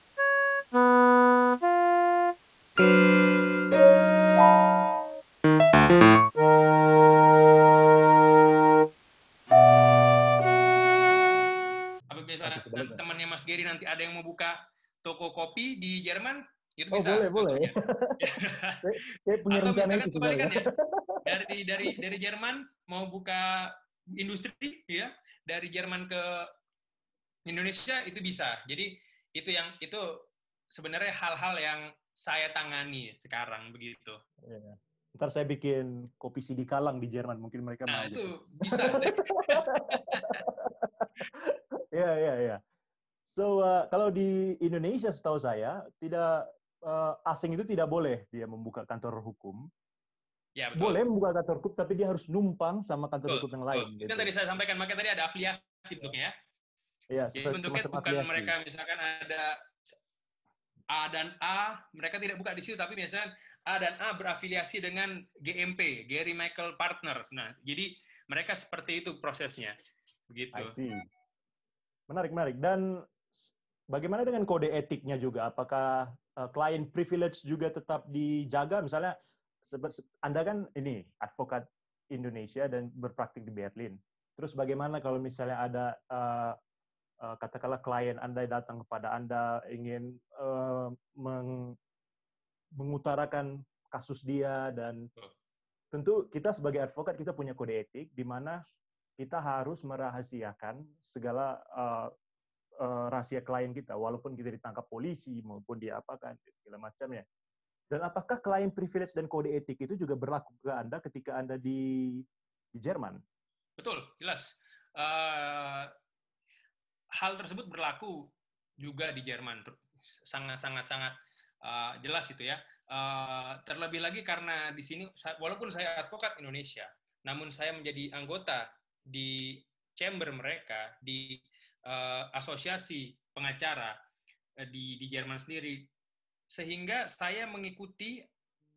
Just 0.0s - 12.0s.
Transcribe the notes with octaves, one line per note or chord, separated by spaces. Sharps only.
C#5
B3
F4
F#3 D4 B4 C5 F6
D#4 C#5
F5 A5 B5
D#3
E5
D2
F3
A2
C#6
D#3 A#4
B2 D5 E5 F#5
F#4